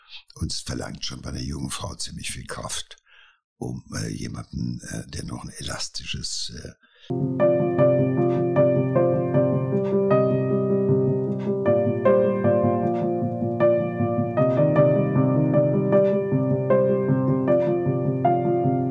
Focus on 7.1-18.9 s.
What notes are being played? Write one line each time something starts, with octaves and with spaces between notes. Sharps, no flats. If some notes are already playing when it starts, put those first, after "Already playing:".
Already playing: C3 F3
C3
F3 D5
F3
C3 D5
C3
F3
F3
C3 D5
C3
F3 C5
F3
C3 D5
C3
G3
G3
C3 D#5
C3
G3
G3
C3
C3
G3
G3
A#2 D5
A#2
G3 C5
G3
A#2 D5
A#2
F3
F3
A#2
A#2
F3 D5
F3
A#2
A#2
C3 D#5
D#3 D5
C3 D5
G3
C3
D#3
C3 D5
G3
G3 D5
G3
C3
C3
G3 C5
G3
C3
C3
F3 D5
F3
C3
C3
F3 F5
F3
C3